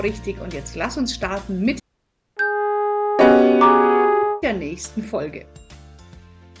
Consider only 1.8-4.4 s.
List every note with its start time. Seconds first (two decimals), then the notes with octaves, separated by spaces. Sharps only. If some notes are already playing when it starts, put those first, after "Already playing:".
2.39 G#4 G6
3.19 B3 C#4 F#4 G4 D#5
3.61 G#4 A#5 D6